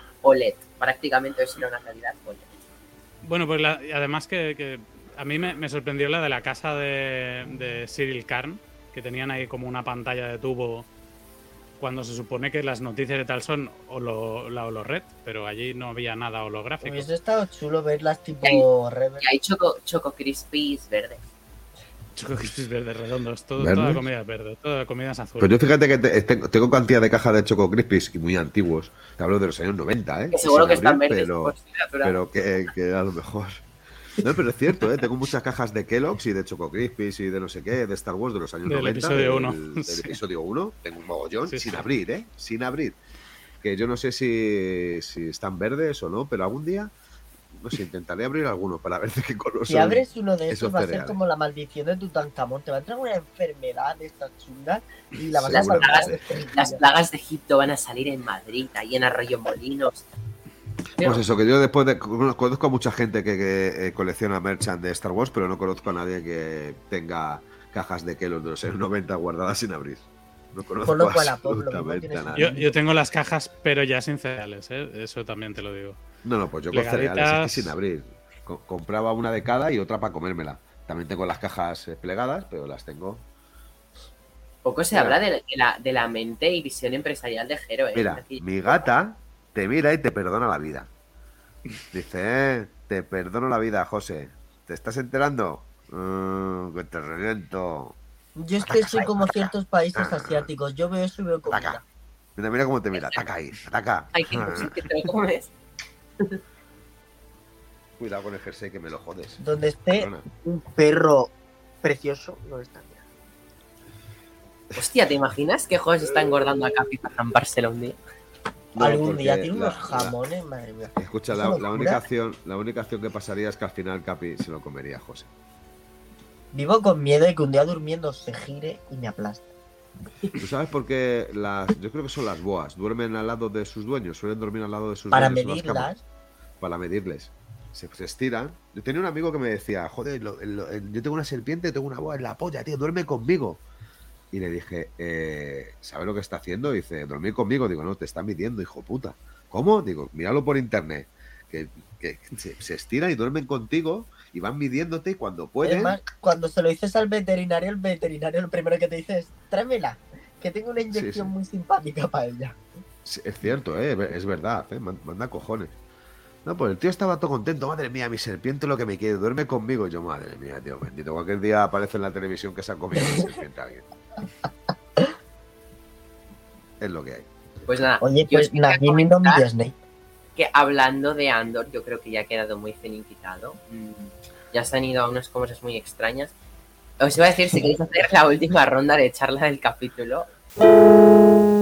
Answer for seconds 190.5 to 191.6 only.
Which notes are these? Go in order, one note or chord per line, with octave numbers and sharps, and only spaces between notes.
G#3 F4 A4 E5